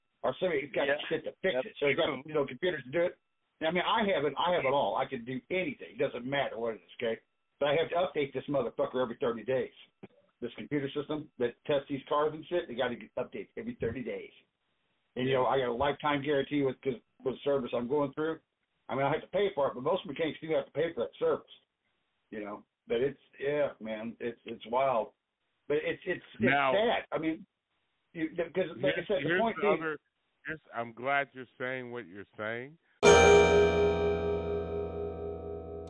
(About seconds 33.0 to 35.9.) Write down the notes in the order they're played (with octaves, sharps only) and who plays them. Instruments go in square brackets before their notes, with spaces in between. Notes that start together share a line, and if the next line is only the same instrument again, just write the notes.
[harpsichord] A#1 E2 A#4 D5 G5